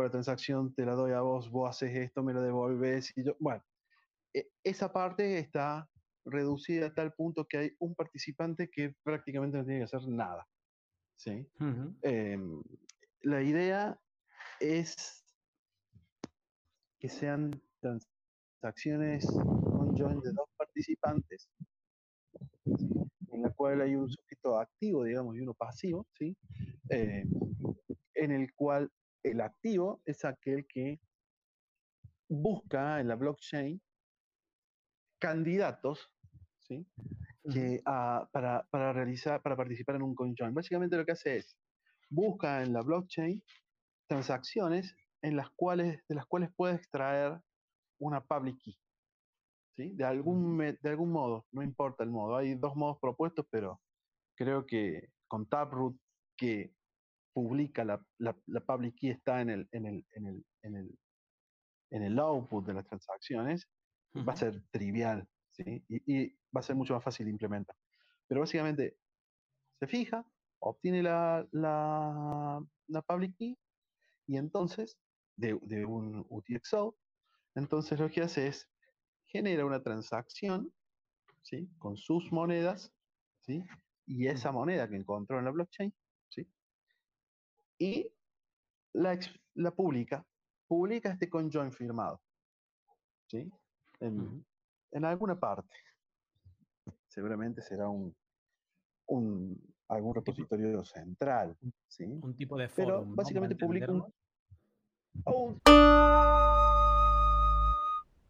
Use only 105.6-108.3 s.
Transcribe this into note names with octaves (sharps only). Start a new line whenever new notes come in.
G#1 D4 D#6